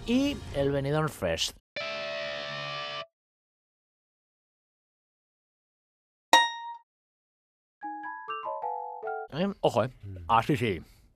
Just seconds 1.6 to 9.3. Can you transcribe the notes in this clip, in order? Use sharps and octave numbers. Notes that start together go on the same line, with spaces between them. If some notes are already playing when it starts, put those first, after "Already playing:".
D5 E5
A#5
D#4 G#5 G#6
A5 B5 G#6
A4 D6 E6 G6 F7
C#5 D#5 A5 B5 C6
B4 F5 F#5 G#5 A5
A4 E5 F#5 G5 F6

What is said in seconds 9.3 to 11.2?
¿eh? Ojo, ¿eh? Ah, sí, sí.